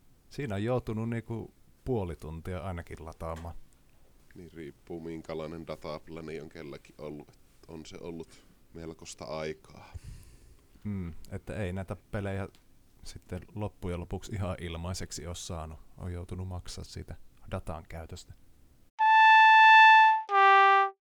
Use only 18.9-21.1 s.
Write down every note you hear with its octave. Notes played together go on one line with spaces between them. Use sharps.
A5
G4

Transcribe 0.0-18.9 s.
Siinä on joutunut niinku puoli tuntia ainakin lataamaan. Niin riippuu minkälainen dataplani on kelläkin ollut. On se ollut melkoista aikaa. Mm, että ei näitä pelejä sitten loppujen lopuksi ihan ilmaiseksi ole saanut. On joutunut maksaa siitä datan käytöstä.